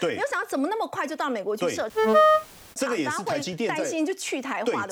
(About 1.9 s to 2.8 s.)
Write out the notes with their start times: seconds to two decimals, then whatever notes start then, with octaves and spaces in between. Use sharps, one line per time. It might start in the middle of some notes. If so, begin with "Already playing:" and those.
1.97 A4
2.05 A3
2.14 D#5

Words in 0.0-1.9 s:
对。没有想到怎么那么快就到美国去设厂？